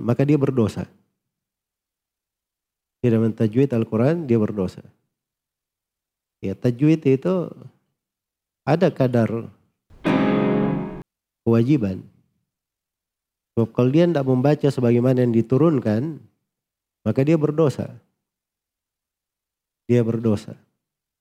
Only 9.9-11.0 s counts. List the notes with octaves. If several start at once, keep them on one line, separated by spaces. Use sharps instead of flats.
C#3 E3 F#3 G#3 C4 D#4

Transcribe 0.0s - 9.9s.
maka dia berdosa. Tidak mentajwid Al-Quran, dia berdosa. Ya, tajwid itu ada kadar